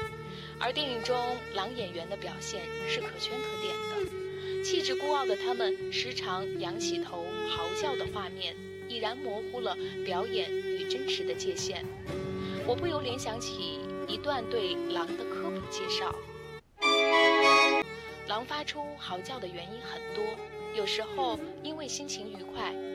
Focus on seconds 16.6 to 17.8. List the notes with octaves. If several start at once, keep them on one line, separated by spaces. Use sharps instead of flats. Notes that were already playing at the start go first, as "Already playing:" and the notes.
C#4 E4 G#4 C6 D6
B5 C#6
C#6 D#6